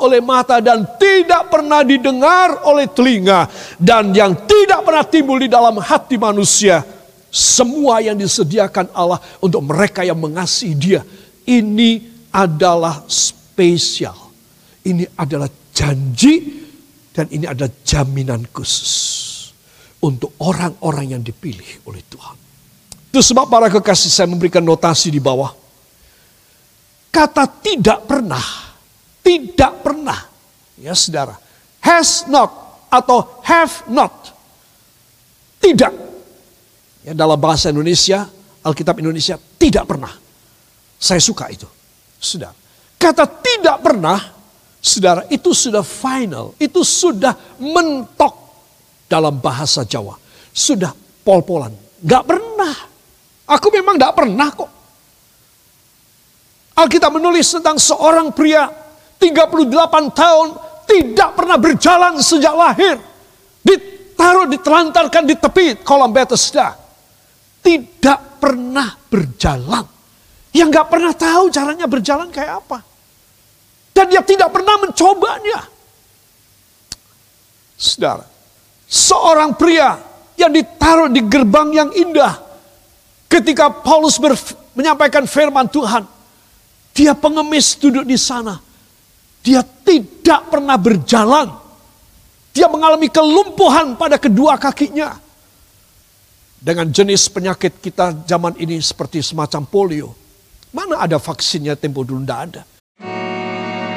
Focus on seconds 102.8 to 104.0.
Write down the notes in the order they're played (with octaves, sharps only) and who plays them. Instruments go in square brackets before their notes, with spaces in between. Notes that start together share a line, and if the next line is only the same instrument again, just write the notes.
[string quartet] A2 F#3 A#3 D#4 F#4